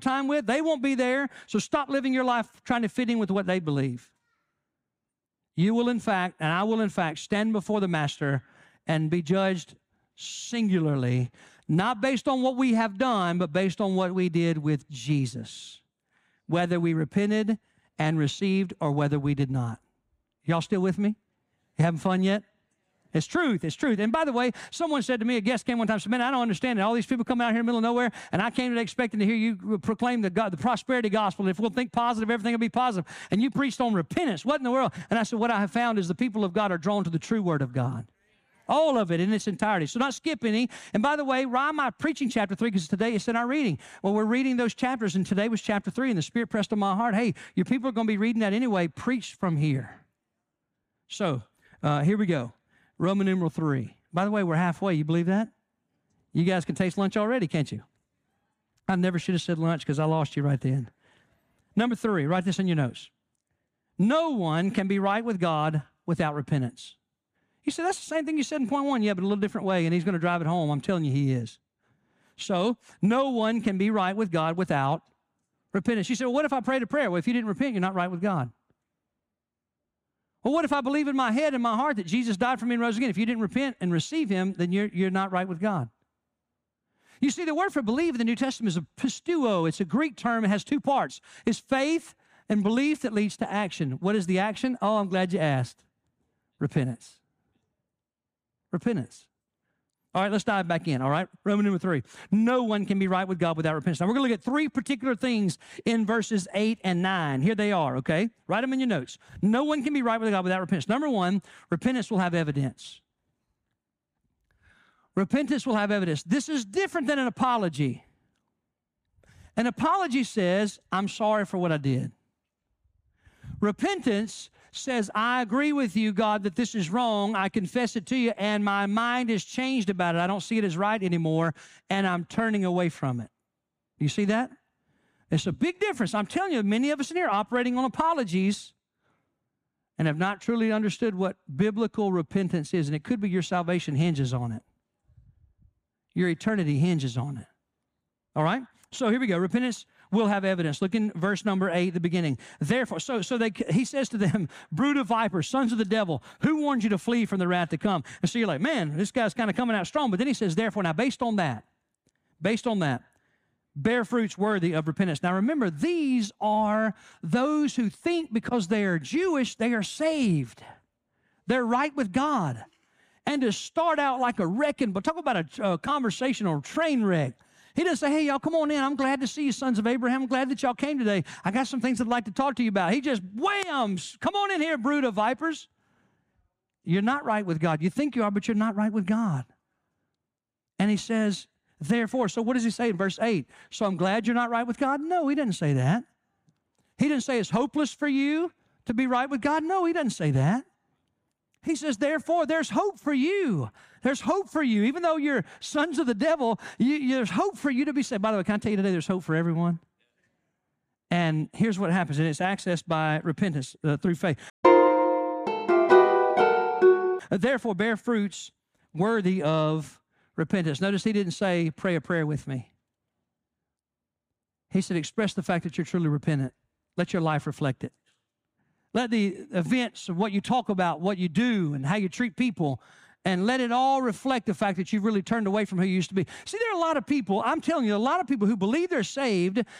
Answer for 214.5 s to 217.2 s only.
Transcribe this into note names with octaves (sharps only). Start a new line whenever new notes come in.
D#4 F4 A#4 C5
A4
F4 G4 E5
F#4 G4 B4 D#5
A4 A#4 F#5
F#4